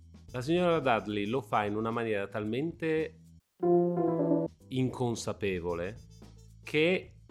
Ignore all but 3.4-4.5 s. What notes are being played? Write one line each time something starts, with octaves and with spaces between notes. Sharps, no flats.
F3 F4
E3 F4
E4
D4
D4